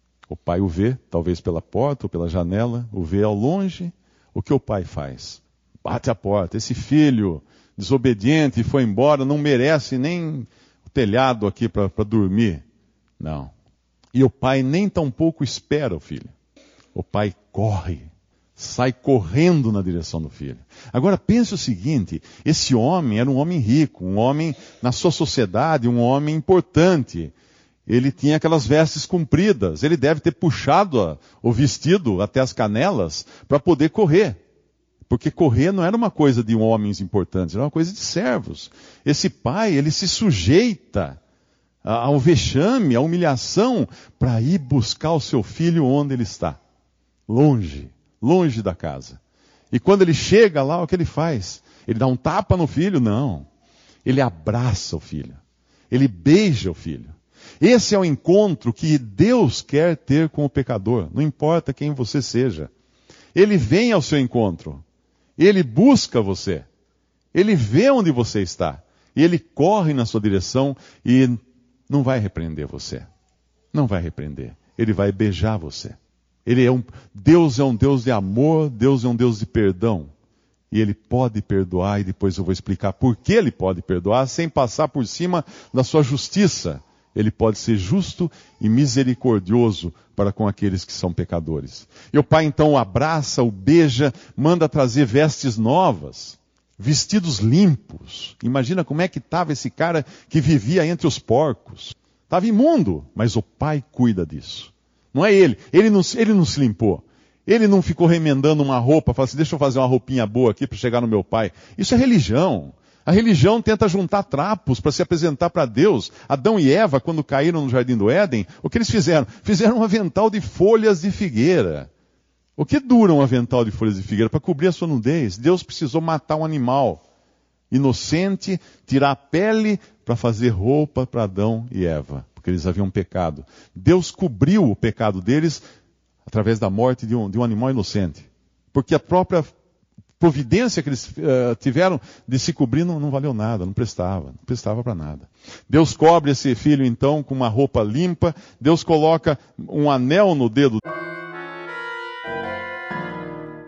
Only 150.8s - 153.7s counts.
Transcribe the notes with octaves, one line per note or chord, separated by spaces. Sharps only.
E3 F4 C5 D#5 F#5 C#6
C#4 A4
A#4 B4
F#1 E4 A#4 G5
F4 B4 C5 F#5
A#1 D#3 B5 G#6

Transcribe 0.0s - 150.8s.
O Pai o vê, talvez pela porta ou pela janela, o vê ao longe. O que o Pai faz? Bate a porta. Esse filho desobediente foi embora não merece nem o telhado aqui para dormir. Não. E o pai nem tampouco espera o filho. O pai corre, sai correndo na direção do filho. Agora pense o seguinte: esse homem era um homem rico, um homem na sua sociedade, um homem importante. Ele tinha aquelas vestes compridas, ele deve ter puxado o vestido até as canelas para poder correr. Porque correr não era uma coisa de homens importantes, era uma coisa de servos. Esse pai, ele se sujeita ao vexame, à humilhação, para ir buscar o seu filho onde ele está. Longe, longe da casa. E quando ele chega lá, o que ele faz? Ele dá um tapa no filho? Não. Ele abraça o filho. Ele beija o filho. Esse é o encontro que Deus quer ter com o pecador, não importa quem você seja. Ele vem ao seu encontro. Ele busca você. Ele vê onde você está. E ele corre na sua direção e não vai repreender você. Não vai repreender. Ele vai beijar você. Ele é um, Deus é um Deus de amor, Deus é um Deus de perdão. E ele pode perdoar, e depois eu vou explicar por que ele pode perdoar, sem passar por cima da sua justiça. Ele pode ser justo e misericordioso para com aqueles que são pecadores. E o pai então o abraça, o beija, manda trazer vestes novas, vestidos limpos. Imagina como é que estava esse cara que vivia entre os porcos. Estava imundo, mas o pai cuida disso. Não é ele. Ele não, ele não se limpou. Ele não ficou remendando uma roupa, falou assim, deixa eu fazer uma roupinha boa aqui para chegar no meu pai. Isso é religião. A religião tenta juntar trapos para se apresentar para Deus. Adão e Eva, quando caíram no jardim do Éden, o que eles fizeram? Fizeram um avental de folhas de figueira. O que dura um avental de folhas de figueira? Para cobrir a sua nudez. Deus precisou matar um animal inocente, tirar a pele para fazer roupa para Adão e Eva, porque eles haviam pecado. Deus cobriu o pecado deles através da morte de um, de um animal inocente. Porque a própria providência que eles uh, tiveram de se cobrir não, não, valeu nada, não prestava, não prestava para nada. Deus cobre esse filho então com uma roupa limpa, Deus coloca um anel no dedo